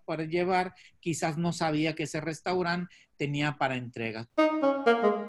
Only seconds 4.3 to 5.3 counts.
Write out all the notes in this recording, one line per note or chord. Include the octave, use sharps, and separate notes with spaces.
D#4
C#4
A#3
G#3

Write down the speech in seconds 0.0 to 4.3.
para llevar, quizás no sabía que ese restaurante tenía para entregas,